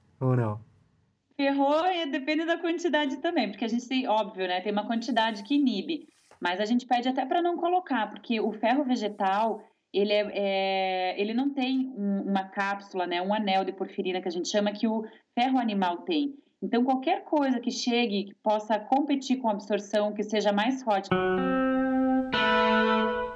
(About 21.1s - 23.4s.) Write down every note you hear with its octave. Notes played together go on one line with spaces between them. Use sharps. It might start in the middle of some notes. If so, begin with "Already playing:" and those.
F#3
C4
A3 B4